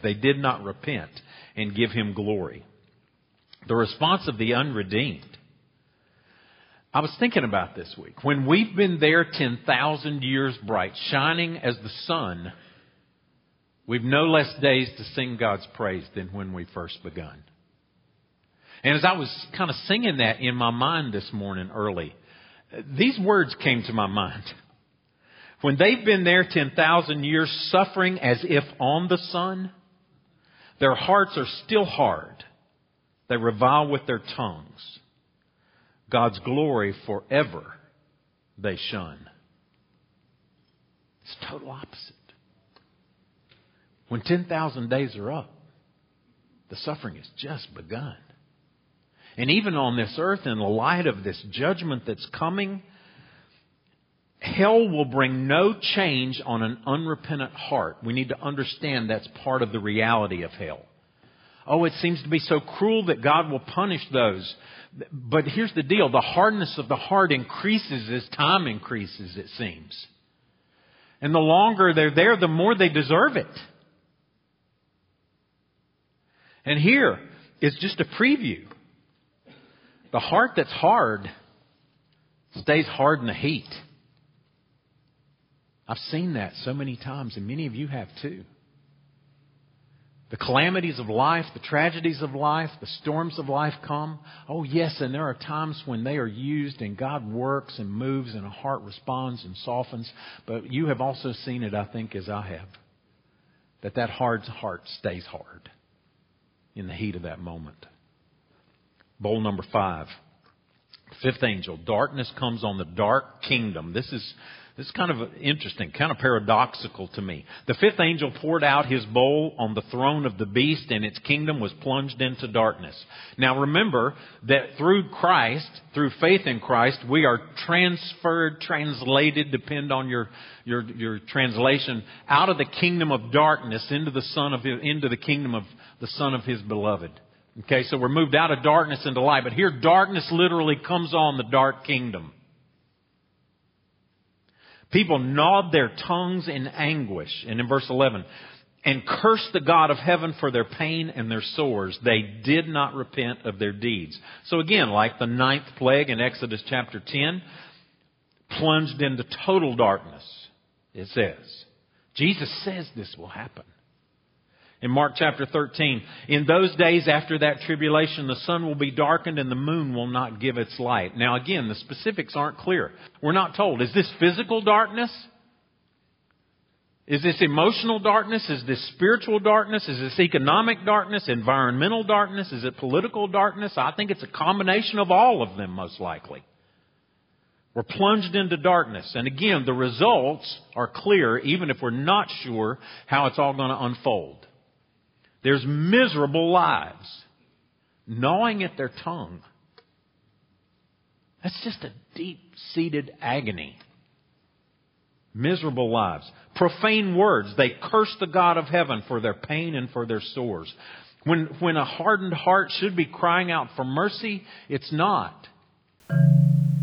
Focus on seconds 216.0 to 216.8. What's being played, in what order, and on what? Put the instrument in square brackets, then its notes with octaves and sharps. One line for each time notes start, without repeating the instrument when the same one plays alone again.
[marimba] C#3 E3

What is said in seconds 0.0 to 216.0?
They did not repent and give him glory. The response of the unredeemed. I was thinking about this week. When we've been there 10,000 years bright, shining as the sun, We've no less days to sing God's praise than when we first begun. And as I was kind of singing that in my mind this morning early, these words came to my mind. When they've been there 10,000 years suffering as if on the sun, their hearts are still hard. They revile with their tongues. God's glory forever they shun. It's total opposite. When 10,000 days are up, the suffering has just begun. And even on this earth, in the light of this judgment that's coming, hell will bring no change on an unrepentant heart. We need to understand that's part of the reality of hell. Oh, it seems to be so cruel that God will punish those. But here's the deal the hardness of the heart increases as time increases, it seems. And the longer they're there, the more they deserve it. And here is just a preview. The heart that's hard stays hard in the heat. I've seen that so many times, and many of you have too. The calamities of life, the tragedies of life, the storms of life come. Oh, yes, and there are times when they are used and God works and moves and a heart responds and softens. But you have also seen it, I think, as I have, that that hard heart stays hard in the heat of that moment. Bowl number five. Fifth angel. Darkness comes on the dark kingdom. This is this is kind of interesting, kind of paradoxical to me. The fifth angel poured out his bowl on the throne of the beast and its kingdom was plunged into darkness. Now remember that through Christ, through faith in Christ, we are transferred, translated, depend on your, your, your translation, out of the kingdom of darkness into the son of, into the kingdom of the son of his beloved. Okay, so we're moved out of darkness into light, but here darkness literally comes on the dark kingdom. People gnawed their tongues in anguish. And in verse 11, and cursed the God of heaven for their pain and their sores. They did not repent of their deeds. So again, like the ninth plague in Exodus chapter 10, plunged into total darkness, it says. Jesus says this will happen in Mark chapter 13. In those days after that tribulation, the sun will be darkened and the moon will not give its light. Now again, the specifics aren't clear. We're not told. Is this physical darkness? Is this emotional darkness? Is this spiritual darkness? Is this economic darkness? Environmental darkness? Is it political darkness? I think it's a combination of all of them, most likely. We're plunged into darkness. And again, the results are clear, even if we're not sure how it's all going to unfold. There's miserable lives gnawing at their tongue. That's just a deep seated agony. Miserable lives. Profane words. They curse the God of heaven for their pain and for their sores. When, when a hardened heart should be crying out for mercy, it's not.